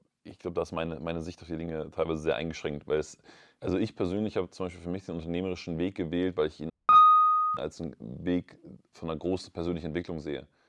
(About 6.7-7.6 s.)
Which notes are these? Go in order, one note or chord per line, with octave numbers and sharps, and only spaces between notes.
D#6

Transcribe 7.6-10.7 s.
als einen Weg von einer großen persönlichen Entwicklung sehe.